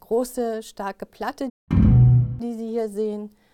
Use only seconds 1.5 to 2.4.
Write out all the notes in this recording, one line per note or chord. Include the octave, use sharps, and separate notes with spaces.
G2
A2
B2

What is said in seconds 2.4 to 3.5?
die Sie hier sehen.